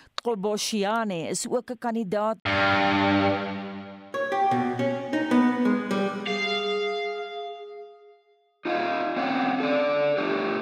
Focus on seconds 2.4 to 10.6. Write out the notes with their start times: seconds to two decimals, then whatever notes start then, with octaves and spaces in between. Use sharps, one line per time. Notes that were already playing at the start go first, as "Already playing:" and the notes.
2.46 G2
4.14 C#5
4.32 G4
4.51 B2
4.79 C#4
5.13 D#4
5.31 B3
5.65 G#3
5.91 G3
6.27 G#4 F5
8.65 D#4 F4 D#5 F5
9.16 C4 C#4 C#5 F5 F#5
9.60 A4 D5
10.17 A3 D4 G4 A4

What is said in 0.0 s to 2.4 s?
Koboshiane is ook 'n kandidaat.